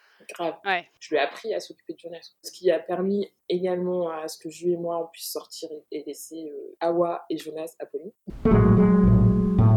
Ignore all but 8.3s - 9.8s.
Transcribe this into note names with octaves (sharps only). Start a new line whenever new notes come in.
A3
A#1 A2 F#3 G#3
F#3 G#3
A#1 A2
A2